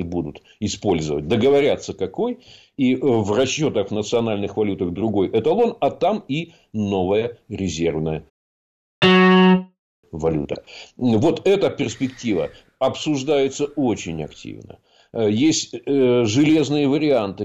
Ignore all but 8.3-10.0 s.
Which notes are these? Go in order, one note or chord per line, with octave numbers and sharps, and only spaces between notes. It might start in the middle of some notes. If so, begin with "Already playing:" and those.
F#3